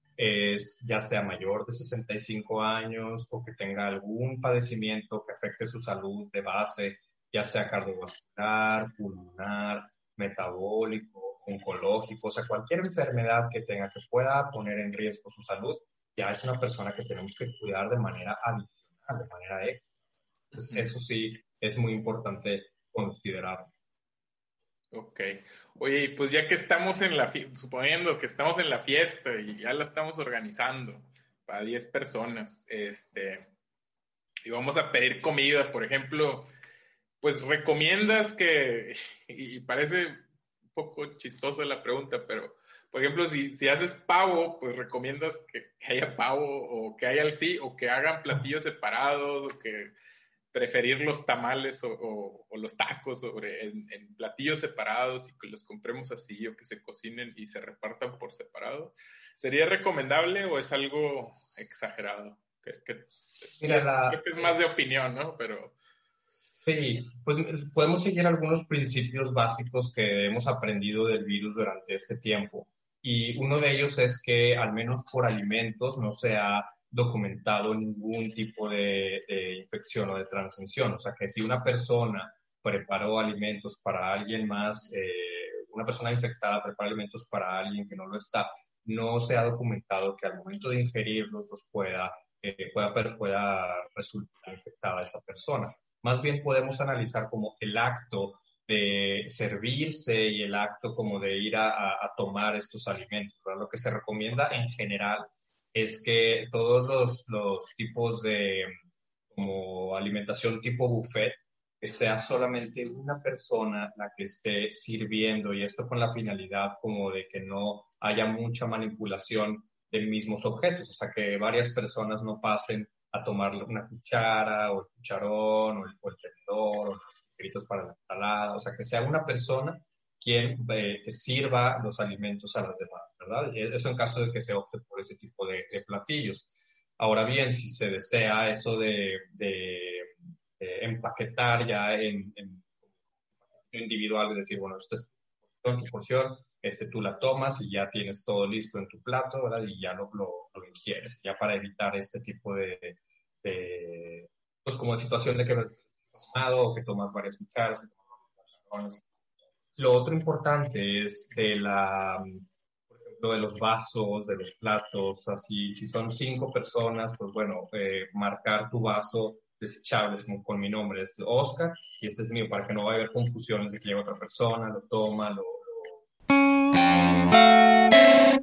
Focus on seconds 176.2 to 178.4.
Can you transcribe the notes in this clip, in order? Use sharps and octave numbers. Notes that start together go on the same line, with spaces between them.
C#4
F2 G5
A3 F#4 F5
C4 C#4 E5